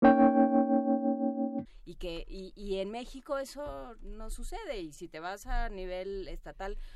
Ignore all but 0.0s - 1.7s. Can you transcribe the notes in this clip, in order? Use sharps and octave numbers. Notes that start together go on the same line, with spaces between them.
A#3 C#4 D#4 C#5 G5